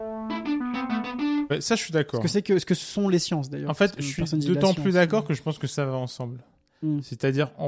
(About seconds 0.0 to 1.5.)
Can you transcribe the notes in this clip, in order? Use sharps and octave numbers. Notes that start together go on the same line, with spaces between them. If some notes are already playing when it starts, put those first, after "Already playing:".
Already playing: A3
E4
D4
B3
B3 C4
A3 B3
B3
D4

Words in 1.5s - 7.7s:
Ouais, ça, je suis Ce d'accord. que c'est que ce que ce sont les sciences d'ailleurs. En fait, je suis d'autant plus d'accord que je pense que ça va ensemble. Hmm. C'est-à-dire,